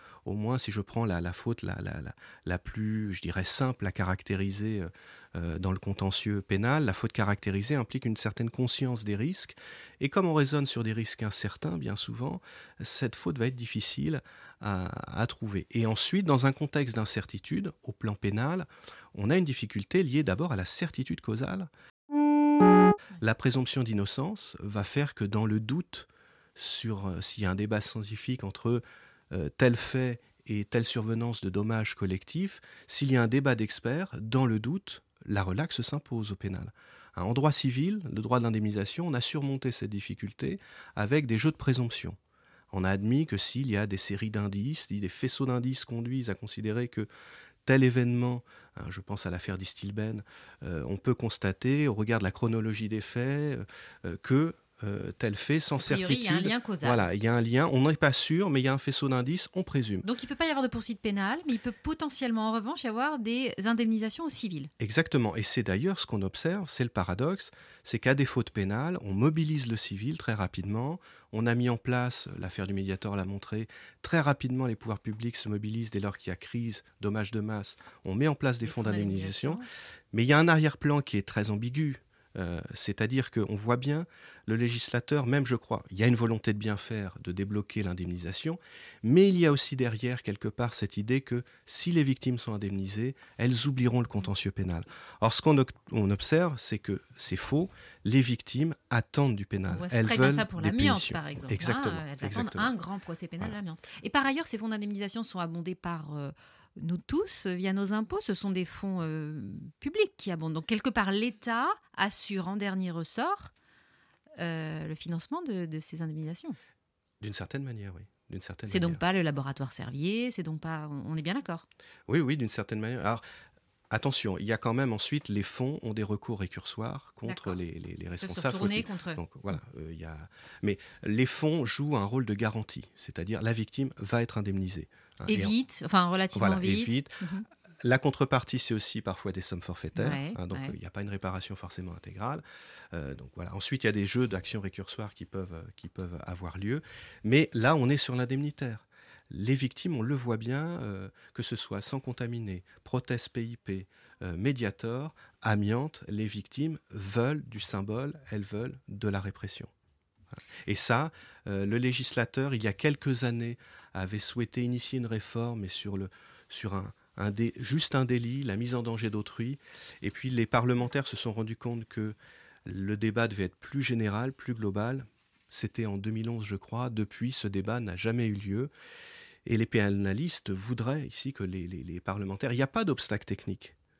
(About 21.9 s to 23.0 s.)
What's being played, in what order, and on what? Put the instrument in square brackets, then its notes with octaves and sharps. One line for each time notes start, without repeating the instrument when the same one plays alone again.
[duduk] D4
[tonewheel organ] F#3 [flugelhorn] G#4